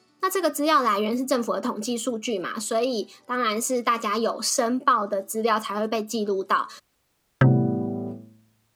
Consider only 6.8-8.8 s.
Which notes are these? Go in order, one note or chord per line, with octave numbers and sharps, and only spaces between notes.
A2 C3 E3 G3 B3